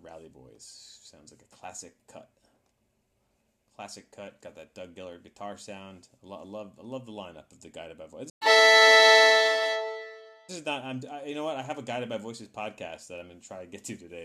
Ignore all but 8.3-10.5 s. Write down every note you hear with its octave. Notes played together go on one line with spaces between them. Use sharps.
A4 E5